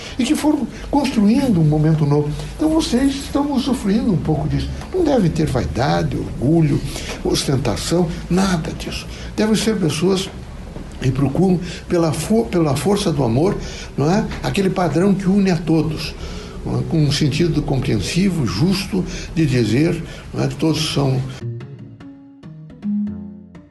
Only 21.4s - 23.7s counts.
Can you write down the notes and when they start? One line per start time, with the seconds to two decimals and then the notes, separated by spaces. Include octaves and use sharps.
21.41 A#2
21.60 C#3
21.79 A1
22.00 C#4
22.43 D#3
22.70 B3
22.82 G#3
23.07 F2
23.55 D4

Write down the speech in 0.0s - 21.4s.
e que foram construindo um momento novo. Então vocês estão usufruindo um pouco disso. Não devem ter vaidade, orgulho, ostentação, nada disso. Devem ser pessoas e procuram pela, pela força do amor, não é? Aquele padrão que une a todos, é? com um sentido compreensivo, justo de dizer, é? que todos são